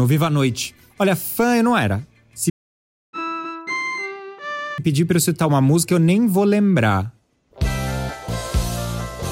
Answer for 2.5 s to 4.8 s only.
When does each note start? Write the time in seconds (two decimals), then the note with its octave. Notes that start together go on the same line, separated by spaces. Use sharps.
3.14 E4 E6
3.67 C6 C7
4.00 G4
4.41 D5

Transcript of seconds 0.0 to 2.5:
Viva a Noite. Olha, fã eu não era. Se